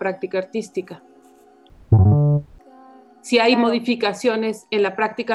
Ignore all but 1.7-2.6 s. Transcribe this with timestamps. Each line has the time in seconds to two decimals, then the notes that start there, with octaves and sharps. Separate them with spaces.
1.92 A2
1.99 F#2
2.05 G#2
2.12 D3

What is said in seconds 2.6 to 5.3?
si hay modificaciones en la práctica